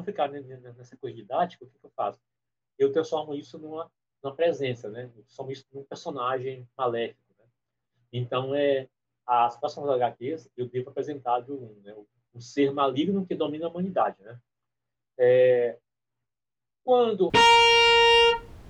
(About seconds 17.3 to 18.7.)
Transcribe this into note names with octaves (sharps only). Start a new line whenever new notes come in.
A#4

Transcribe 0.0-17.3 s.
ficar nessa coisa didática, o que, que eu faço? Eu transformo isso numa, numa presença, né? Eu transformo isso num personagem maléfico, né? Então, é, as próximas HQs, eu devo apresentar de um, né, um ser maligno que domina a humanidade, né? É, quando